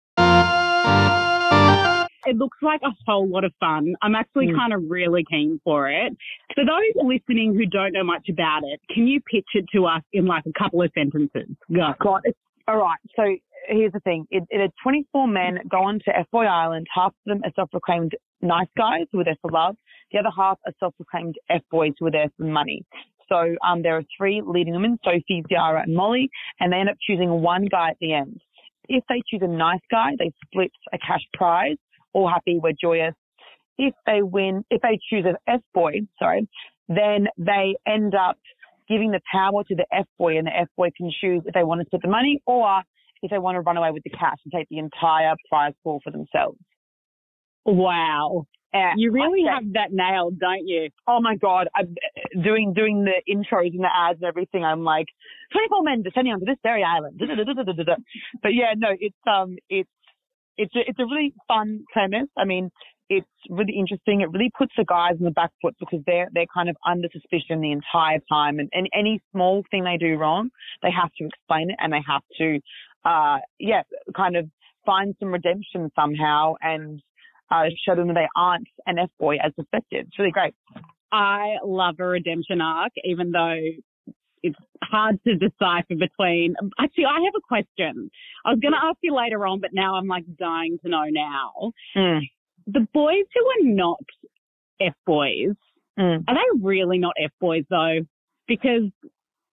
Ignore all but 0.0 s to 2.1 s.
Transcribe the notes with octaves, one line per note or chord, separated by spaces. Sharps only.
F2 F3 A#3 F4 F5
G2 D3 A#3
F5
G2 D3 A#3 D4 D5
G4 G5
F4 F5